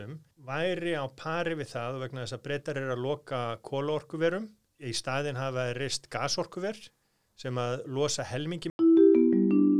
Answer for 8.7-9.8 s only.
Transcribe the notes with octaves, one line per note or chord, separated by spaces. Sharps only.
E4
G4
B3
G3
D4